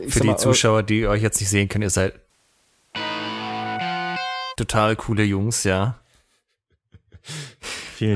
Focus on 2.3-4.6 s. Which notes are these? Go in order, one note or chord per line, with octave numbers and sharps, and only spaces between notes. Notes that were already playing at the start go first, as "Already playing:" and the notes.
A2 D#4 B4
F#5
F3
C5